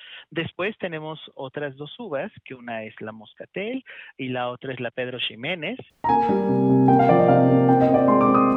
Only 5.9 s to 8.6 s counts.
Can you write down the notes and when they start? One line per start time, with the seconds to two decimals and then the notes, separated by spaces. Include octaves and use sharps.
6.04 A#5
6.09 A#3 G#5
6.29 G3
6.49 C3
6.69 C3
6.88 A#3 G5
6.99 F5
7.09 F3 D5
7.19 D#5
7.28 C3 F5
7.49 A#3
7.69 C4 G5
7.81 D#5
7.87 C4
7.94 D5
8.08 G#3 C6
8.21 D6
8.27 C4
8.34 D#6